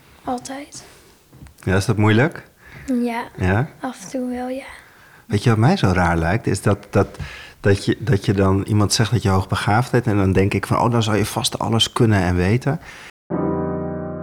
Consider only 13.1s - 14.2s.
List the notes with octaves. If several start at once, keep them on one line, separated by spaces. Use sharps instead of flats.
F2 D3 G3 B3 D#4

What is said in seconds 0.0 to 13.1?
Altijd. Ja, is dat moeilijk? Ja, Ja? af en toe wel, ja. Weet je wat mij zo raar lijkt? Is dat, dat, dat, je, dat je dan iemand zegt dat je hoogbegaafd bent. En dan denk ik van, oh, dan zou je vast alles kunnen en weten.